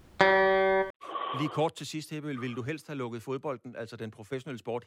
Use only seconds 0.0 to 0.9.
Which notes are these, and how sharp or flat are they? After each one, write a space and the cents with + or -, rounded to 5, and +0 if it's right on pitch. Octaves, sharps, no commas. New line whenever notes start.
G3 -40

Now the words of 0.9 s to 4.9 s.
Lige kort til sidst, Hebel, vil du helst have lukket fodbolden, altså den professionelle sport,